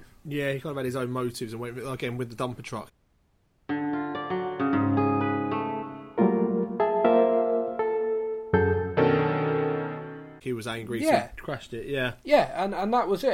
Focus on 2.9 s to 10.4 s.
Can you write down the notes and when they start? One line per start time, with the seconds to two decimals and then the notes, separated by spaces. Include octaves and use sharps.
3.69 D3
3.93 F4
4.15 D5
4.30 F#3
4.60 C#3
4.73 G#2
4.97 G#4
5.21 B4
5.51 A3
6.18 F#3 G3 A3 A#3 F4 A#4
6.80 G#4 E5 A5
7.05 A#3 F4 A#4 C5 E5 F5
7.79 A4
8.53 F#2 F#3 G#4 A4 G6
8.97 B2 D#3 C#4 D4 A4 A#4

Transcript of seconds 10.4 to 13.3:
He was angry, Yeah. so he crashed it. Yeah, Yeah, and, and that was it.